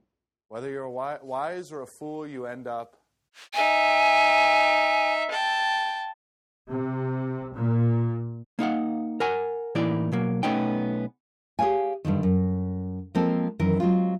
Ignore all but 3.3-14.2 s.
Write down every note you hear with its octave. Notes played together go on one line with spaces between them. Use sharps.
D#4 E5 G#5
G5 A5
C3
A#2
A#3 D#4 F5 F#5
A#4 F#5 G#5
A2 E3 A#3 D#4 E4 D5
B2 F#3 A#3
B1 A3 B3 C#4 D#4 G5
G4 G#4 C5 C#5 F5 G#5
G2 A#2 D3 D#3
F#2
F3 G#3 A#3 C4 A4
F#2 D#3 E3 A#4
F#3 G#3 C4 F4